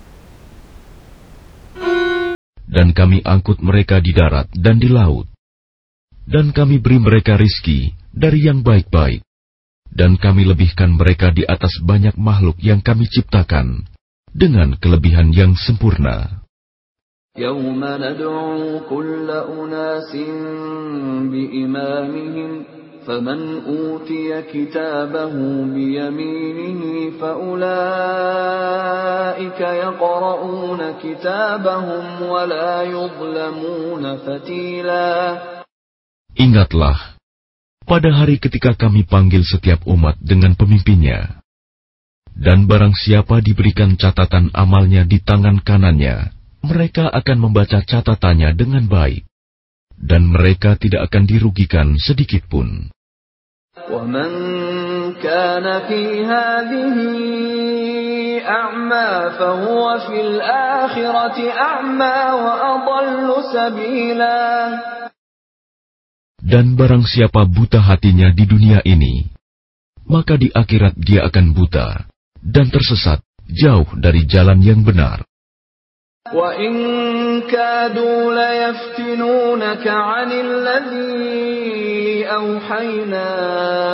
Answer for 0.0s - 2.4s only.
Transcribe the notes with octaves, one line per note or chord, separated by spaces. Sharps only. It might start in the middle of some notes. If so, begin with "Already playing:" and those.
F4 F#4